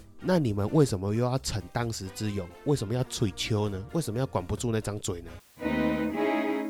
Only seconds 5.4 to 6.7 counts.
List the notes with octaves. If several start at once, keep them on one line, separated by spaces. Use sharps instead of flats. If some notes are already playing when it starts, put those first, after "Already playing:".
D#2 A3 C4 D#4 B4
A3 C#4 D#4 E4 G#4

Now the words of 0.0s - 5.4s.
那你们为什么又要逞当时之勇？为什么要吹秋呢？为什么要管不住那张嘴呢？